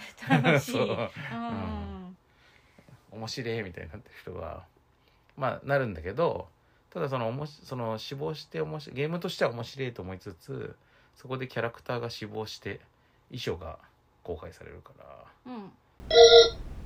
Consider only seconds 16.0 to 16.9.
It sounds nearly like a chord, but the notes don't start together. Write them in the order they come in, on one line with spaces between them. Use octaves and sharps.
E5 A#4 F5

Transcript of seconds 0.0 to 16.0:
楽しい。そう。うん。面白いみたいになってる人がまあなるんだけどただそのおもしその死亡して面白いゲームとしては面白いと思いつつそこでキャラクターが死亡して遺書が公開されるから。うん。